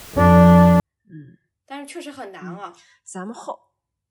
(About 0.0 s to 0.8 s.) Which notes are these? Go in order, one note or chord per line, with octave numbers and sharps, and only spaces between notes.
F2 D4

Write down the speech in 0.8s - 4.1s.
嗯，但是确实很难啊。咱们后，